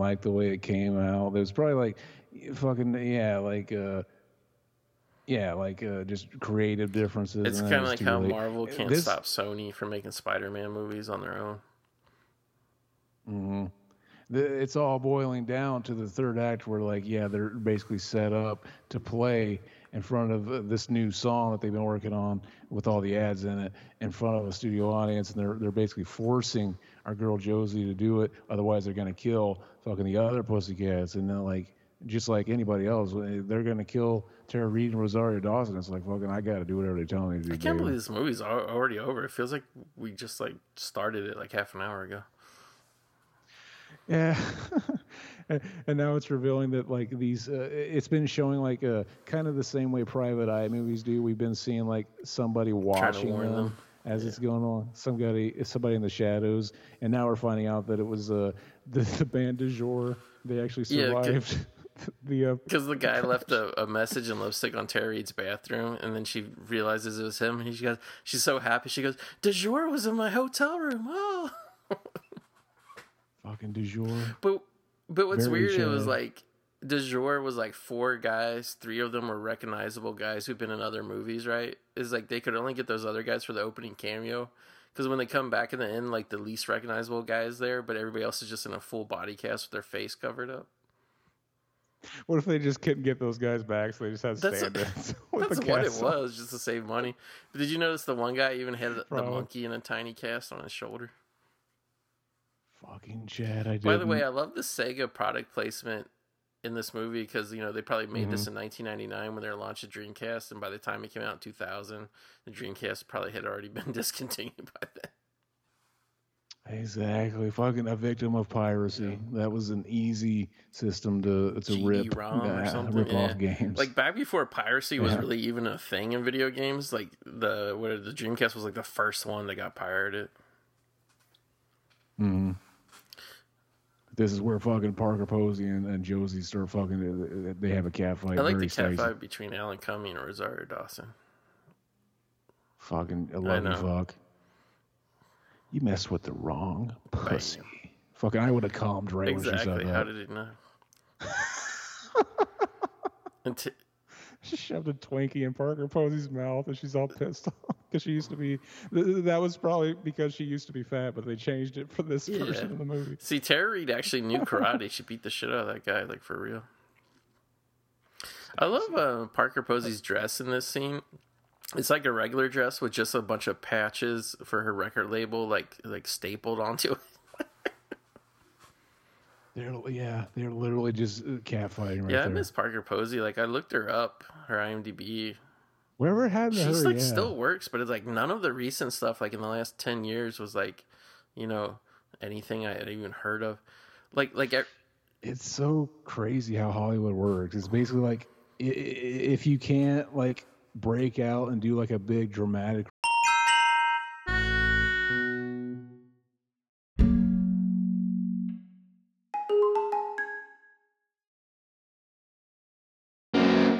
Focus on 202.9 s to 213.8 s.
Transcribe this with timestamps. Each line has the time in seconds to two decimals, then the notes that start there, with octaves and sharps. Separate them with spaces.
203.04 A#5 G7
203.24 E6 G6 C7 D#7
203.47 A#5 G6 A#6 C7 F7 F#7
204.28 A1 F#4
205.10 B2
206.99 F#3 A#3
209.34 G#5
209.50 G#4
209.62 C6
209.75 A5
209.92 G#5
210.18 G#6
213.34 F#2 A#3 C4